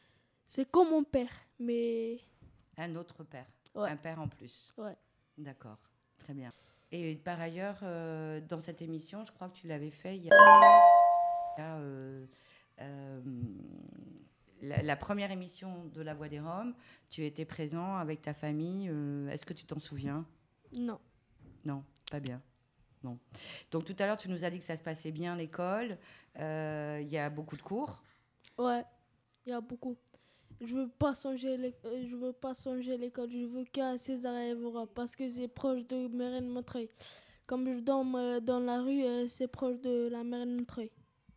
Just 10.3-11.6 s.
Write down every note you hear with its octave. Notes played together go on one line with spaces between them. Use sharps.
D5
C6
A5
C6
F5